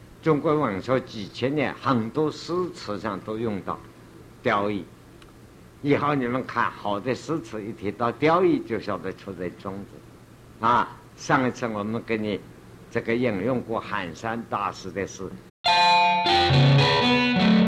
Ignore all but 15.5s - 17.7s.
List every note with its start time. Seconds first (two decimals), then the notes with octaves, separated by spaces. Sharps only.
15.66 F5 A5
16.26 F4 G5
16.49 C#3 B3
16.78 G#4 B4
17.02 B3
17.36 F#3 A3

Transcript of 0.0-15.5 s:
中国文学几千年，很多诗词上都用到雕仪。以后你们看好的诗词，一提到雕仪，就晓得出在庄子。啊，上一次我们给你这个引用过寒山大师的诗